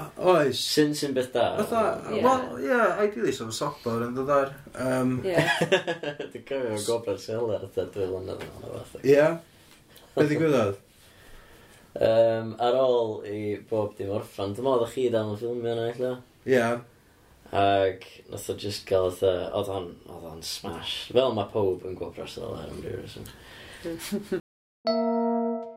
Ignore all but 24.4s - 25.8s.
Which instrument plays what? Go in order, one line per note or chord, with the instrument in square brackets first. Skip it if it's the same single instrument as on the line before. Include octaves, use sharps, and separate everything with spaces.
[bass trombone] A#3 [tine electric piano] E5